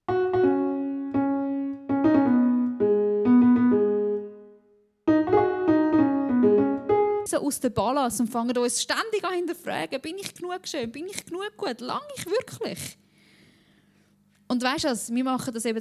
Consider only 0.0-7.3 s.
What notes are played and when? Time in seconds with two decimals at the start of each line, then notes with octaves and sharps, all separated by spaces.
0.08 F#4
0.33 F#4
0.43 C#4
1.14 C#4
1.89 C#4
2.04 D#4
2.14 C#4
2.25 B3
2.80 G#3
3.25 B3
3.41 B3
3.56 B3
3.71 G#3
5.07 D#4
5.27 F#4
5.33 G#4
5.37 F#4
5.68 D#4
5.93 D#4
5.99 C#4
6.29 B3
6.43 G#3
6.58 C#4
6.89 G#4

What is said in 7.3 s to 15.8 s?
so aus der Balance und fangen uns ständig an hinterfragen, bin ich genug schön, bin ich genug gut, lang ich wirklich? Und weißt du wir machen das eben